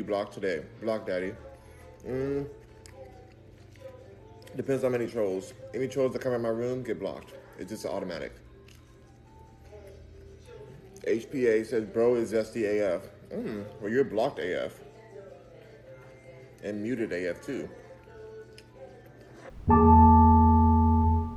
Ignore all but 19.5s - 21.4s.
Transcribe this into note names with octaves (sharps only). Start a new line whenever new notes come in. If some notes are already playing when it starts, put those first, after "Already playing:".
E2 A#3 G#4 A5 D6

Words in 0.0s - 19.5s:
block today? Block Daddy. Mm, depends on how many trolls. Any trolls that come in my room get blocked. It's just automatic. HPA says, Bro is zesty AF. Mm, well, you're blocked AF. and muted AF too.